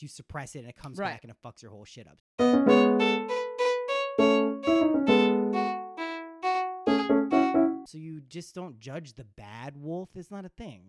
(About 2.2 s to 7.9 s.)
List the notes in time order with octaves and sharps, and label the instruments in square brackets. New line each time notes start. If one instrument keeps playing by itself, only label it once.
[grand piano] B3 [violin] D#5
[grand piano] C#4
[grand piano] G#3 B3 [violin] C#5
[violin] A4
B4
B4
C#5
[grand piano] A3 C#4 [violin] C#5
[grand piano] E4 [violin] C#5
[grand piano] D#4
C#4
[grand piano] G#3 B3 [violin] A4
[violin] F#4
E4
F#4
[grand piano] A3 C#4 [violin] G#4
[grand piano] A3 C#4
[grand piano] C#4 E4 [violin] F#4
[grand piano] C#4 E4